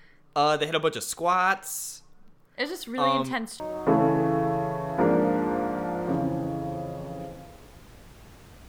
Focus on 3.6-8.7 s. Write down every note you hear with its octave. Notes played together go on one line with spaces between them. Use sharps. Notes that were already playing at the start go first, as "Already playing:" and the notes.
Already playing: F#3 D#4
C#3 E3 A3
G#2 F3 A#3 D4
F2 C#3 E3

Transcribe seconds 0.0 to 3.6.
Uh, they had a bunch of squats. It's just really Um, intense